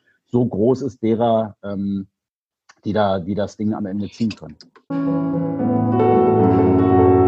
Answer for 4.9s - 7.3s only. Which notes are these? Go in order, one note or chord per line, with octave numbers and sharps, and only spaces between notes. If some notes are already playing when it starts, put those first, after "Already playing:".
Already playing: E3 C#4
E3
E3
A2 B3
E3
F#4
A4
A2
A4
F#2 F#4
A4
F#2
F#4
F#2
A4